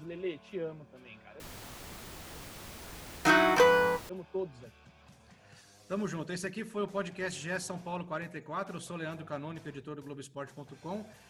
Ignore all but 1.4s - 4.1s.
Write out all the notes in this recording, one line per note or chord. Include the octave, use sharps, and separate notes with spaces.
F#3 D#4 E4 F#4
F2 G#2 B4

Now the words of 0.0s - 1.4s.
Lele, te amo também, cara.